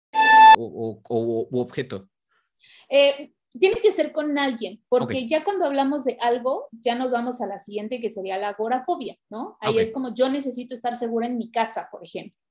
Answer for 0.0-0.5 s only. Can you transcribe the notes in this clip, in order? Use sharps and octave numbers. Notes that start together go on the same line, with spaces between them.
A5